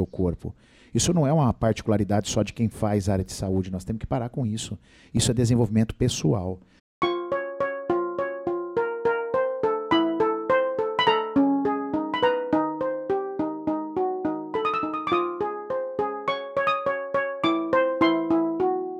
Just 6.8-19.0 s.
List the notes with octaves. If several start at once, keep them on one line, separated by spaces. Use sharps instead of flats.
F4 C#6
C#5
C#5
F4
C#5
F4
A#4
A#4
C5
A4
E4 B5
A4
C5
A4
B5
A4 A#5
C#4
G#4
D#4
B5
B4 A#5
D#4
C5
G4
D#4
D#4
F#4
D#4
A4 B5
D#6
E6
D#4
D#6
D6
F4 D#6
G#4
C5
G#4
C#5 C#6
C#5
D#6
C#5
C#5
E4 D6
C5
E4 C6
E4
F#4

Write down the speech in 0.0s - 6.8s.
corpo. Isso não é uma particularidade só de quem faz área de saúde, nós temos que parar com isso. Isso é desenvolvimento pessoal.